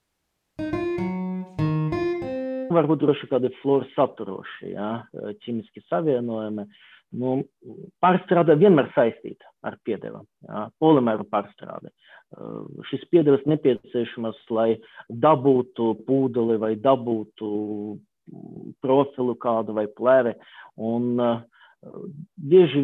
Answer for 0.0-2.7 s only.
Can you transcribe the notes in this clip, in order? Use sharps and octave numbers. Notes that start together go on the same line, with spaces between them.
D#4
F4
F#3
D#3
F4
C4